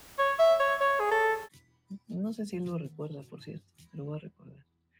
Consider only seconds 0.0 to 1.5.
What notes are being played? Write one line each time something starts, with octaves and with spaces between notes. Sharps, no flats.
C#5
E5
C#5
C#5
G#4
A4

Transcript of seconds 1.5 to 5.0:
No sé si lo recuerda, por cierto, lo voy a recordar.